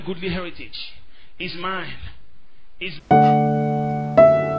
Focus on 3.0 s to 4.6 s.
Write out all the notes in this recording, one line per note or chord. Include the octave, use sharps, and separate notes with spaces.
D3 A3 D4 F#5
E5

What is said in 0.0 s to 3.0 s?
goodly heritage. It's mine. It's